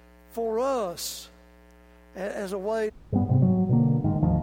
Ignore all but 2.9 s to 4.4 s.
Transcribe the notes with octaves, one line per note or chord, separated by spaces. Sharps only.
G2 G3 B3
G#2 C3
F#3
B2 D3 A#3
G1 G#2 D#3
D2 G2 D#3 F3